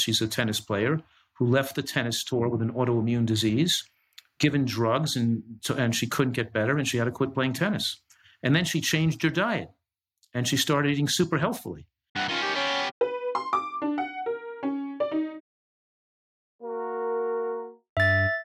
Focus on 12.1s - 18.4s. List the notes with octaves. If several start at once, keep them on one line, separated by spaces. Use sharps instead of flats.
G2 E3 F#5
D#3 C#4 F4
G4
B3 C#4 G4
B4
C6
D6
D4
F#5
A#4
C#4
D5
D#4
A#3 F#4 A#4
G2 E5 A6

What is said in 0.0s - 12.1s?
She's a tennis player who left the tennis tour with an autoimmune disease, given drugs, and, and she couldn't get better, and she had to quit playing tennis. And then she changed her diet and she started eating super healthfully